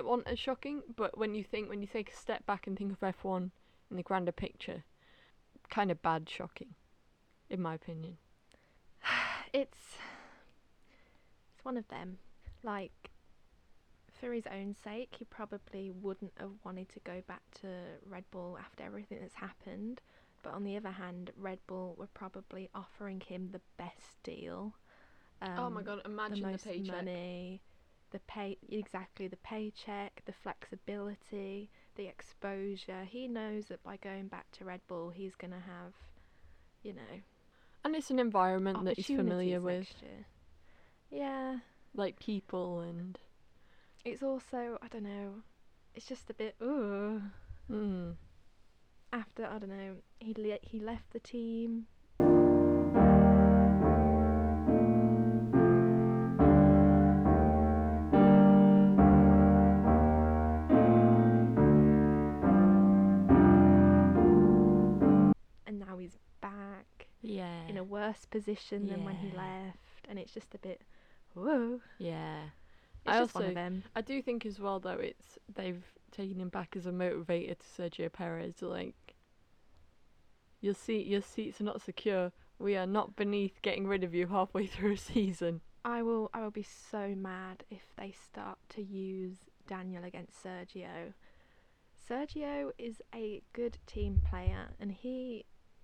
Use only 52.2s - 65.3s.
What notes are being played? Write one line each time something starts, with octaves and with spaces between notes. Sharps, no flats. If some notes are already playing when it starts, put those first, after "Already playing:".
Already playing: F2 D#3 A#3 D4 F4
D#2 D#3 G3 A#3
D#2 D#3 A3
A#2 A3 D#4
C3 F3 A3
D#2 D3 G3
D#2 D#3 A3
D3 G3 A#3
D#2 D3 G3 A#3
D#2 D#3 A#3
A#2 A3 C4 D#4
D2 D3 A3
G2 F3 C4 F4
F2 C3 G3 D4
D2 D3 G3 A#3 F4
G2 D3 A3 C4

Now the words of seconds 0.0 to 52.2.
wasn't as shocking. But when you think, when you take a step back and think of F1 in the grander picture, kind of bad shocking, in my opinion. It's it's one of them. Like for his own sake, he probably wouldn't have wanted to go back to Red Bull after everything that's happened. But on the other hand, Red Bull were probably offering him the best deal. Um, oh my god! Imagine the the, most paycheck. money, the pay exactly the paycheck, the flexibility, the exposure. He knows that by going back to Red Bull, he's gonna have, you know, And it's an environment that he's familiar with, year. Yeah, like people and. it's also I don't know. It's just a bit ooh. Mm, After I don't know, he le- he left the team,